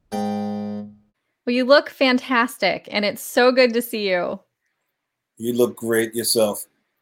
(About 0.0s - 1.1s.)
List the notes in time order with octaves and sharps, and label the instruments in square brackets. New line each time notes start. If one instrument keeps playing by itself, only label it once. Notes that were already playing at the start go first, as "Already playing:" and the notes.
[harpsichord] G#2 G5